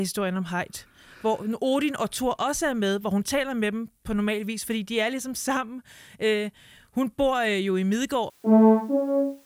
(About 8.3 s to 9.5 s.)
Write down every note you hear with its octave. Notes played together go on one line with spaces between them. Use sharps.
A3
C#4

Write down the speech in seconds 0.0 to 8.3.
historien om Heid. Hvor Odin og Thor også er med, hvor hun taler med dem på normal vis, fordi de er ligesom sammen. Øh, hun bor øh, jo i Midgård,